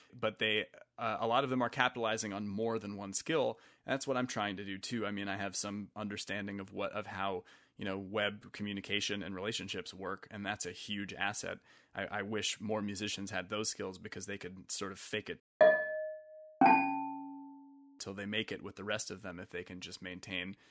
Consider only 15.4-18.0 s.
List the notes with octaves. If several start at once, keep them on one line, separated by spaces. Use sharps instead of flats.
D#5
C#4 A5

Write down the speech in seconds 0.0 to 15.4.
but they uh, a lot of them are capitalizing on more than one skill. That's what I'm trying to do too. I mean, I have some understanding of what of how you know web communication and relationships work and that's a huge asset I, I, wish more musicians had those skills because they could sort of fake it